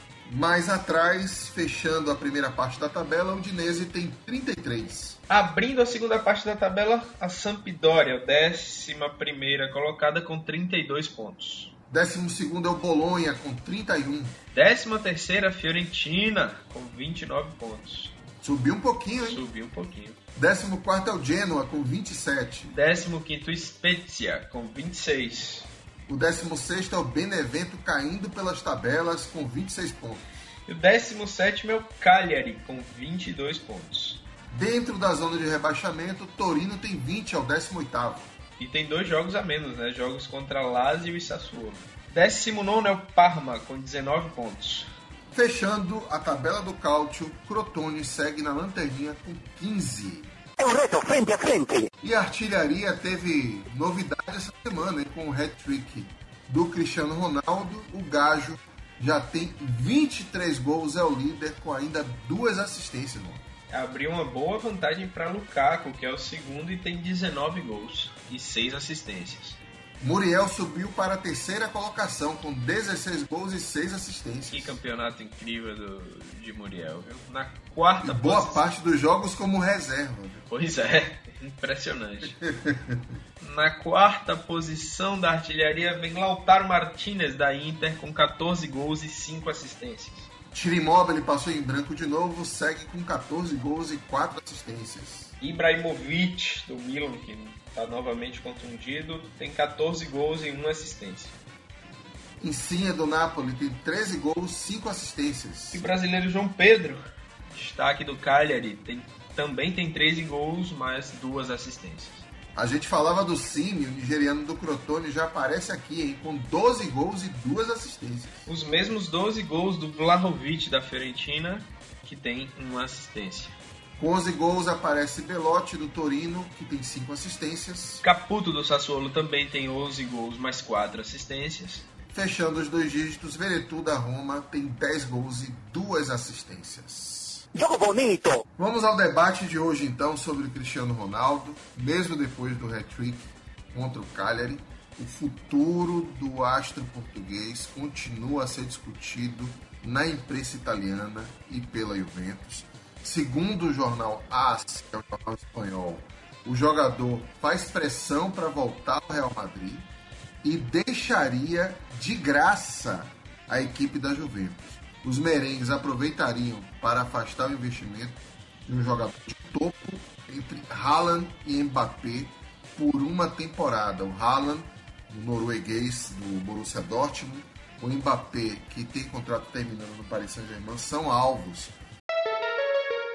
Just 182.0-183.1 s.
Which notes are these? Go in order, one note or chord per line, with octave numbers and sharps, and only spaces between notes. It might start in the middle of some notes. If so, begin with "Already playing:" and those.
E5
A4
A#4
C#5
C#5
A#4